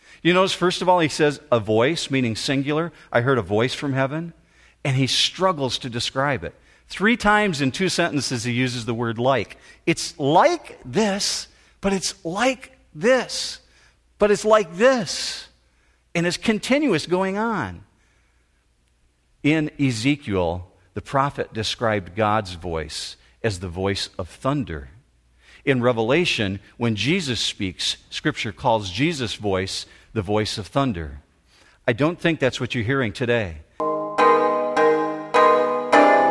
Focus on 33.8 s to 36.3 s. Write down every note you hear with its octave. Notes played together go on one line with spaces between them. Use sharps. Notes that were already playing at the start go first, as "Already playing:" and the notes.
Already playing: D#3 G#3
D#3 G#3 B3
D#3 G#3
D#3 G#3 B3
C3 E3 G#3 D4 D5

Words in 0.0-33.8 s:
You notice, first of all, he says a voice, meaning singular. I heard a voice from heaven. And he struggles to describe it. Three times in two sentences, he uses the word like. It's like this, but it's like this, but it's like this. And it's continuous going on. In Ezekiel, the prophet described God's voice as the voice of thunder. In Revelation, when Jesus speaks, Scripture calls Jesus' voice the voice of thunder. I don't think that's what you're hearing today.